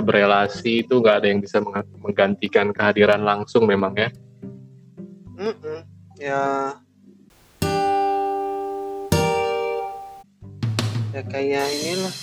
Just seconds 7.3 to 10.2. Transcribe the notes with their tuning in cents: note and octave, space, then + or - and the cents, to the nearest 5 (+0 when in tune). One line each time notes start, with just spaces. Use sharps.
D4 +15 G4 +15
G4 +0 A#4 +5 D5 -5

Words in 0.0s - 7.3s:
berelasi itu nggak ada yang bisa menggantikan kehadiran langsung memang ya mm -mm. ya